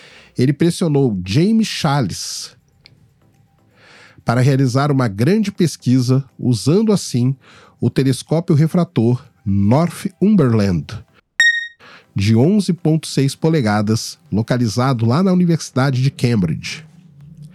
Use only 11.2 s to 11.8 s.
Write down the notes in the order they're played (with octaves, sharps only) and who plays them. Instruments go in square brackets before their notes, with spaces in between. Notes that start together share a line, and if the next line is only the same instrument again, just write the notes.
[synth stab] A#6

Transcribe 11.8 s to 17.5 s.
de 11.6 polegadas, localizado lá na Universidade de Cambridge.